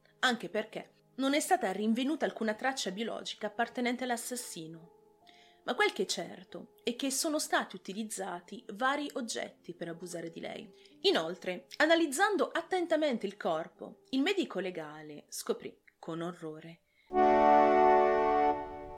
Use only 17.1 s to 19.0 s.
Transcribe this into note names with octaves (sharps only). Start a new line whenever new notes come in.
A3 D4 F#4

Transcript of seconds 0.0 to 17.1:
anche perché non è stata rinvenuta alcuna traccia biologica appartenente all'assassino. Ma quel che è certo è che sono stati utilizzati vari oggetti per abusare di lei. Inoltre, analizzando attentamente il corpo, il medico legale scoprì, con orrore,